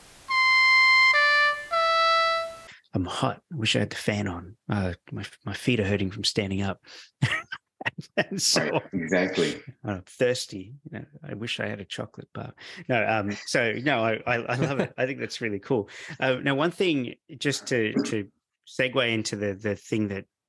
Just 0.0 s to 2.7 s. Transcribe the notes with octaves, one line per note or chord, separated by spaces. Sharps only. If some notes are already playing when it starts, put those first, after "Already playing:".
C6
D5
E5